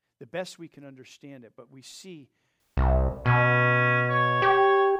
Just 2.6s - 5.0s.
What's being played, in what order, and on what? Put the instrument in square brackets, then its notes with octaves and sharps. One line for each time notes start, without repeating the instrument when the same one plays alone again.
[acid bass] C2
[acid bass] B2 [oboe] C#4
[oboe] C#5
[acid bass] G4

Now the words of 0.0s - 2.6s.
the best we can understand it. But we see,